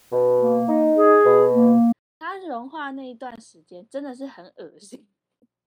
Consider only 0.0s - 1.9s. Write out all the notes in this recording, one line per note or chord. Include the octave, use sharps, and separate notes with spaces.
B2
A#3
D#4
G#4
B2
A#3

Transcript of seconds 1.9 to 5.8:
它融化那一段时间真的是很恶心。